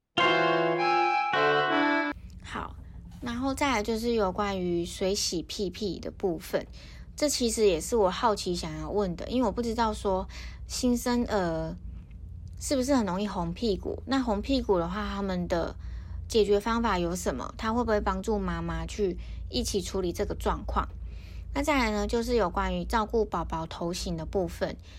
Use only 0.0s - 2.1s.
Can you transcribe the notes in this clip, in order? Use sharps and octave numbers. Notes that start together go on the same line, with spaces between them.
E3 F4 F#4 C5 C#5 C6
G5 G#5 E6
D3 F#4 C5 E5
D4 E4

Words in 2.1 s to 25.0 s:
好，然后再来就是有关于水洗屁屁的部分。这其实也是我好奇想要问的，因为我不知道说新生儿是不是很容易红屁股。那红屁股的话，他们的解决方法有什么？他会不会帮助妈妈去一起处理这个状况？那再来呢，就是有关于照顾宝宝头型的部分，